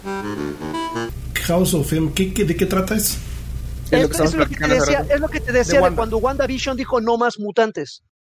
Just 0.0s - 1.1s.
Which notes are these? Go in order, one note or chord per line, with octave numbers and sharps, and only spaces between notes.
G3
G#2
D2
D#2
E4
A#2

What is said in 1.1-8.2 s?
House of M, ¿qué, ¿de qué trata eso? Es, lo, que te decía, es lo que te decía de, cuando WandaVision dijo no más mutantes.